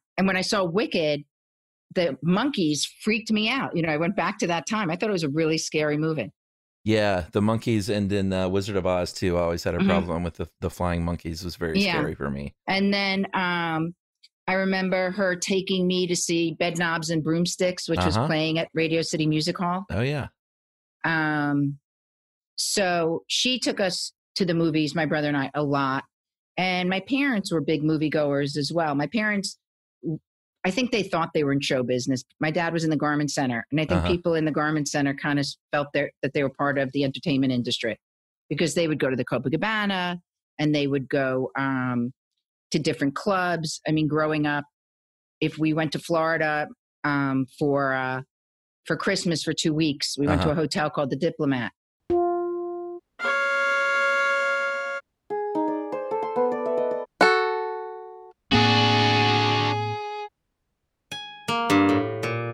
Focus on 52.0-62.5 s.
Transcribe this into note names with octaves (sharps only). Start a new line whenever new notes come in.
F4
C#5 F5
G#4
D#4
D5
C5
A4
C6
B3
D5
E5
D#5
D5
F#4 A4
A2 A#3 C4 D4 F#4 G#4
G#5
A#3
G2
A2
A#2